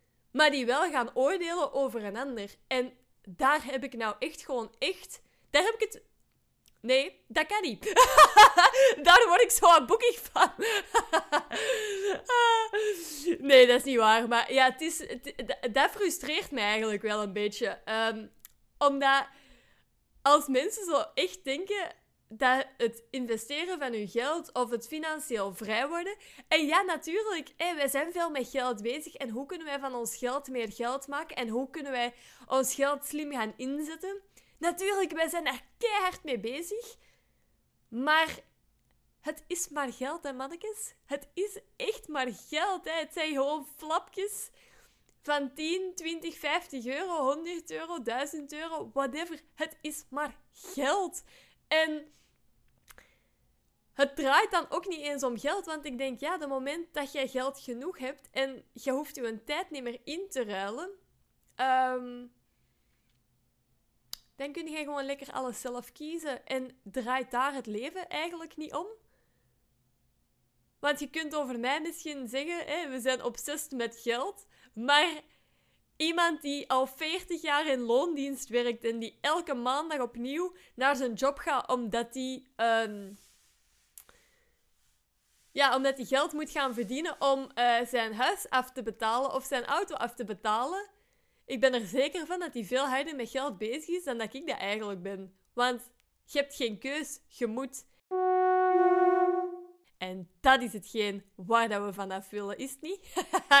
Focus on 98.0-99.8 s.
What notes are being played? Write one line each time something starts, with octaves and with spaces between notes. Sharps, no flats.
F#4
F4